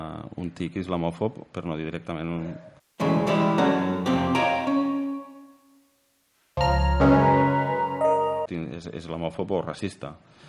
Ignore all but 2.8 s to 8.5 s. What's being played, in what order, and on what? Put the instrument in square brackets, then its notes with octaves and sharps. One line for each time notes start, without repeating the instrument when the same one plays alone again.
[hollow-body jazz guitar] D2 C#3 E3 G#3 A3
E3 G3 G#3 E4 G4
F#2 F#3 C#4 A4 F#5 A#5
F2 C3 C4 G4
C#5 D#5 F5 G5 A#5
C#4
[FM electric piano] C#2 A#5 [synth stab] F3 F6 [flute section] C#5
[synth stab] F#2 G#3 C#4 [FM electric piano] C#3 [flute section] B4 A#5
[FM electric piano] A#4 D#5 [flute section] A#5